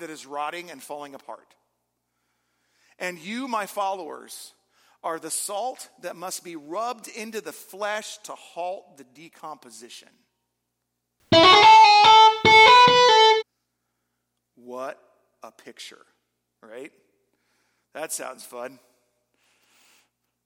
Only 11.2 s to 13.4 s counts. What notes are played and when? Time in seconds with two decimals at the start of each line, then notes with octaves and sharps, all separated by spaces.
11.33 E4
11.43 F#4
11.53 G#4
11.62 A4
11.84 G#4
12.04 A4
12.46 A4
12.66 B4
12.88 B4
13.09 A4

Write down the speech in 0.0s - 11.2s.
that is rotting and falling apart. And you, my followers, are the salt that must be rubbed into the flesh to halt the decomposition.